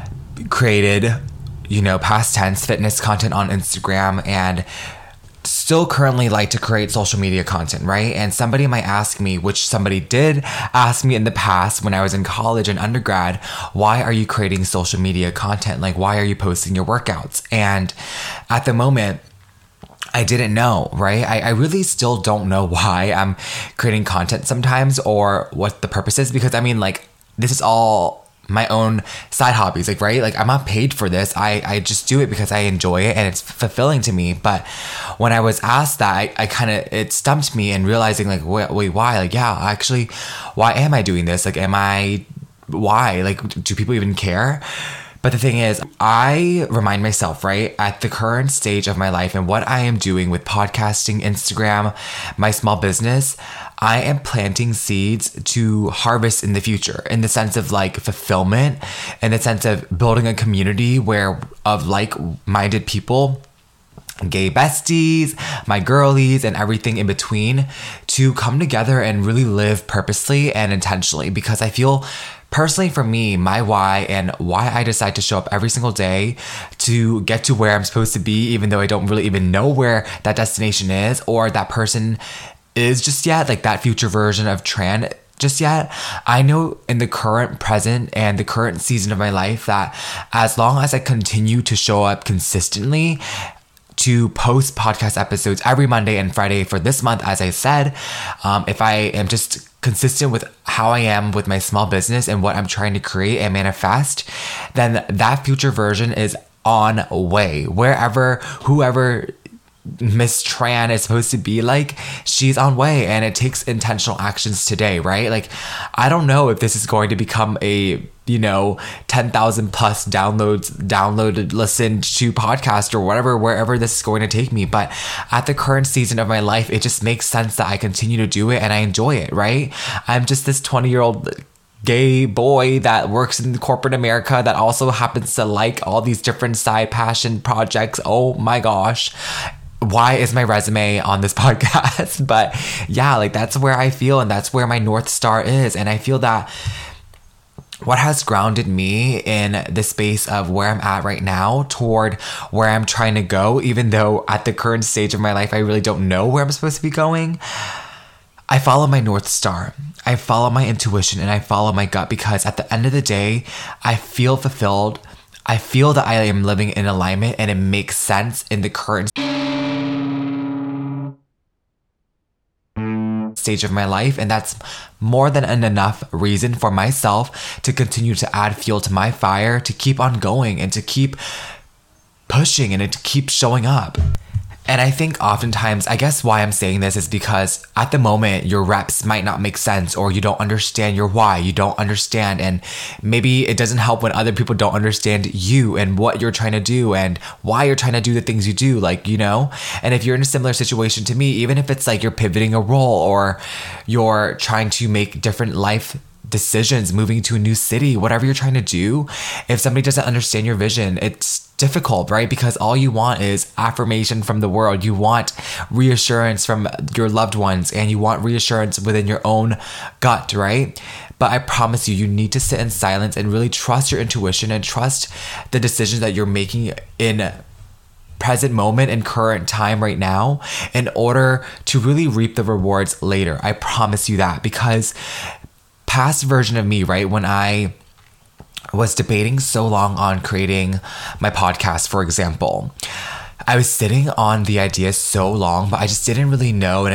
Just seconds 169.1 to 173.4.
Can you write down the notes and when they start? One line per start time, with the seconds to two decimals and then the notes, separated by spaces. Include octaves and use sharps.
169.17 C#3 D4
172.77 A2